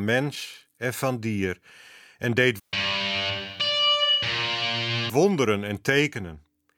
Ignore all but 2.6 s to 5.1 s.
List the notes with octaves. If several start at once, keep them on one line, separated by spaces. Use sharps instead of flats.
G2
D5
A#2